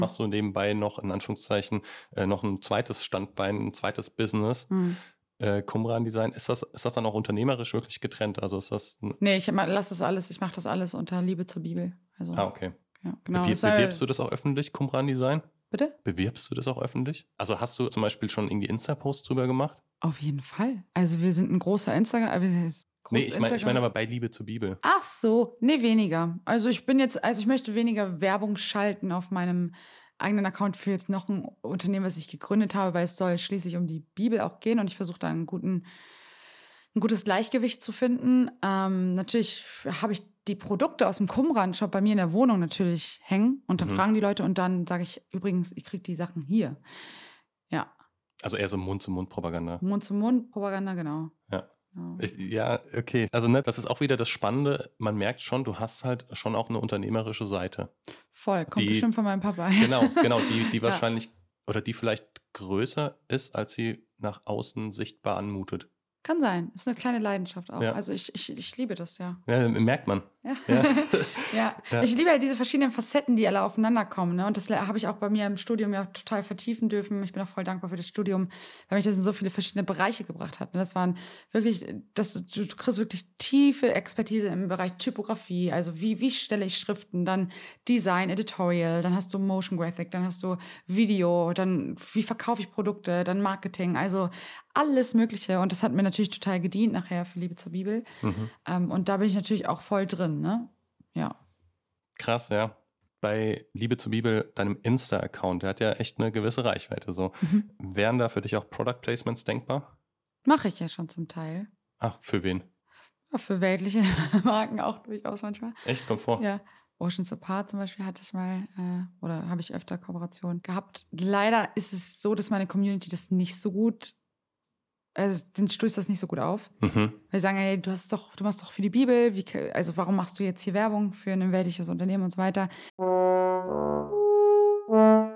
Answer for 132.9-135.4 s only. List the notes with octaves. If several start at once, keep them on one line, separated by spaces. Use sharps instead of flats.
F#3
D2
G#4
A3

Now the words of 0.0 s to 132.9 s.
machst du nebenbei noch, in Anführungszeichen, äh, noch ein zweites Standbein, ein zweites Business. Mhm. Äh, Qumran Design, ist das, ist das dann auch unternehmerisch wirklich getrennt? Also ist das. Nee, ich lass das alles, ich mache das alles unter Liebe zur Bibel. Also, ah, okay. Ja, genau. Bewirbst, bewirbst du das auch öffentlich, Qumran Design? Bitte? Bewirbst du das auch öffentlich? Also hast du zum Beispiel schon irgendwie Insta-Posts drüber gemacht? Auf jeden Fall. Also wir sind ein großer Instagram. Äh, nee, ich meine ich mein aber bei Liebe zur Bibel. Ach so, nee, weniger. Also ich bin jetzt, also ich möchte weniger Werbung schalten auf meinem eigenen Account für jetzt noch ein Unternehmen, was ich gegründet habe, weil es soll schließlich um die Bibel auch gehen und ich versuche da einen guten, ein gutes Gleichgewicht zu finden. Ähm, natürlich habe ich die Produkte aus dem Qumran-Shop bei mir in der Wohnung natürlich hängen und dann mhm. fragen die Leute und dann sage ich übrigens, ich krieg die Sachen hier. Ja. Also eher so Mund-zu-Mund-Propaganda. Mund-zu-Mund-Propaganda, genau. Ja. Ich, ja, okay. Also ne, das ist auch wieder das Spannende. Man merkt schon, du hast halt schon auch eine unternehmerische Seite. Voll, kommt die, bestimmt von meinem Papa. Genau, genau, die, die wahrscheinlich oder die vielleicht größer ist, als sie nach außen sichtbar anmutet. Kann sein. Ist eine kleine Leidenschaft auch. Ja. Also ich, ich, ich liebe das, ja. Ja, merkt man. Ja. Ja. ja. Ich liebe ja diese verschiedenen Facetten, die alle aufeinander kommen. Ne? Und das habe ich auch bei mir im Studium ja total vertiefen dürfen. Ich bin auch voll dankbar für das Studium, weil mich das in so viele verschiedene Bereiche gebracht hat. Ne? Das waren wirklich, das, du kriegst wirklich tiefe Expertise im Bereich Typografie. Also wie, wie stelle ich Schriften, dann Design, Editorial, dann hast du Motion Graphic, dann hast du Video, dann wie verkaufe ich Produkte, dann Marketing. Also alles Mögliche. Und das hat mir natürlich total gedient nachher für Liebe zur Bibel. Mhm. Ähm, und da bin ich natürlich auch voll drin, ne? Ja. Krass, ja. Bei Liebe zur Bibel, deinem Insta-Account, der hat ja echt eine gewisse Reichweite so. Mhm. Wären da für dich auch Product Placements denkbar? Mache ich ja schon zum Teil. Ach, für wen? Ja, für weltliche Marken auch durchaus manchmal. Echt, kommt vor? Ja. Oceans Apart zum Beispiel hatte ich mal äh, oder habe ich öfter Kooperation gehabt. Leider ist es so, dass meine Community das nicht so gut also den stößt das nicht so gut auf. Mhm. Weil sie sagen, hey, du hast doch, du machst doch für die Bibel, wie, also warum machst du jetzt hier Werbung für ein weltliches Unternehmen und so weiter.